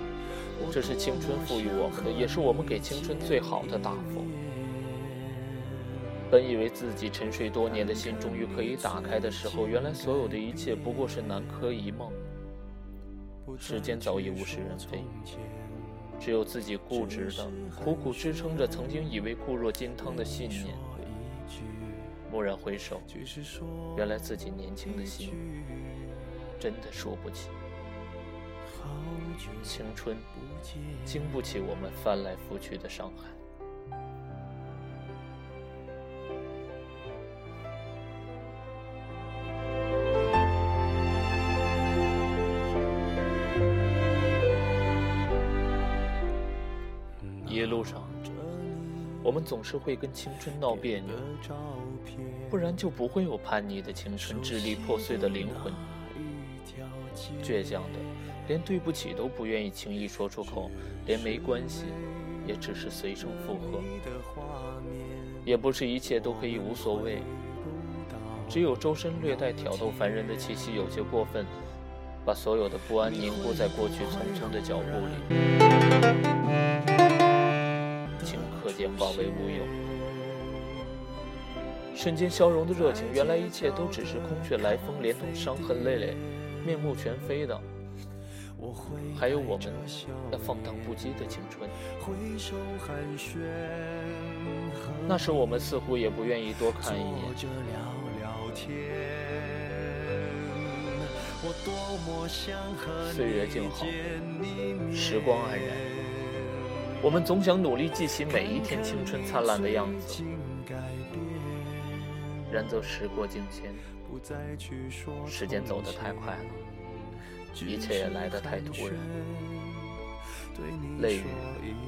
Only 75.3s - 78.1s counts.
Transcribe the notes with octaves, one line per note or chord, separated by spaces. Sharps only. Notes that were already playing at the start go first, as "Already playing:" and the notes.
Already playing: C3 E3
A4
C4
C4
C4
A#3
D4
D3
D3 G4
F4
E4
F4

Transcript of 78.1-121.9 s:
顷刻间化为乌有。瞬间消融的热情，原来一切都只是空穴来风，连同伤痕累累、面目全非的，还有我们那放荡不羁的青春。那时我们似乎也不愿意多看一眼。岁月静好，时光安然，我们总想努力记起每一天青春灿烂的样子。然则时过境迁，时间走得太快了，一切也来得太突然。泪雨